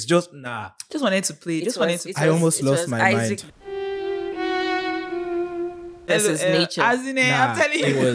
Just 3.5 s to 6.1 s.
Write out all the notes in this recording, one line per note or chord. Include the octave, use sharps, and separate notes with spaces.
F#4 G4
F4
E4 F#4
F4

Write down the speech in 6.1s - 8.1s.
versus Uh, nature. As in, uh, Nah, I'm telling you.